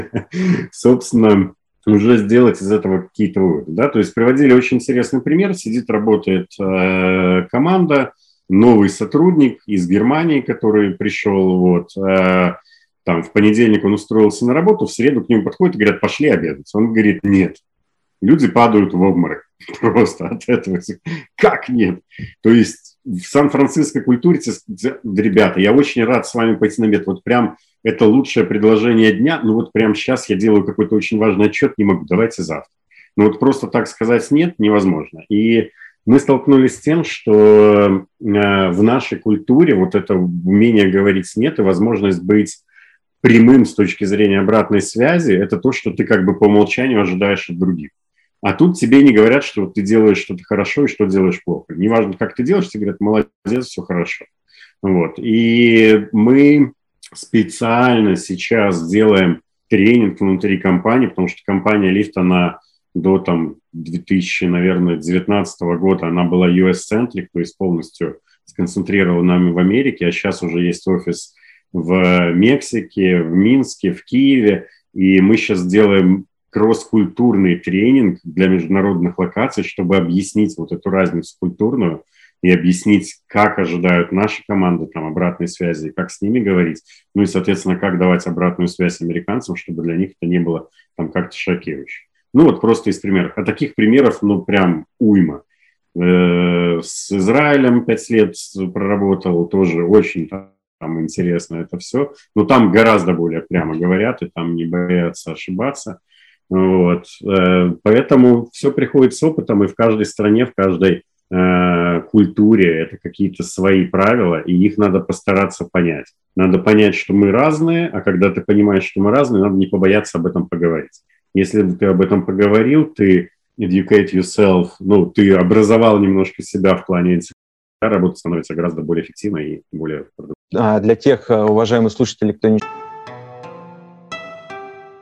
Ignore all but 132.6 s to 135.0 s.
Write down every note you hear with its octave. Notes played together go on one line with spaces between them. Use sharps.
A4
B2
F3
E5
G4